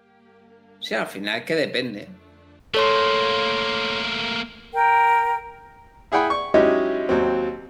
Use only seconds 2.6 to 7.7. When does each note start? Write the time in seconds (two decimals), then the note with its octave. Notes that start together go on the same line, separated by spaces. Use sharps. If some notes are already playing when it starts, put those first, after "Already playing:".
2.74 A3 A#3 A4 C#5 C6
4.73 A#4 G5
6.12 E4 G#4 F#5 G5 B5
6.30 C#6
6.54 F#3 G#3 C#4 D#4 E4 G4
7.09 D#2 F#3 C4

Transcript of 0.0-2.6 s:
Sí, al final es que depende.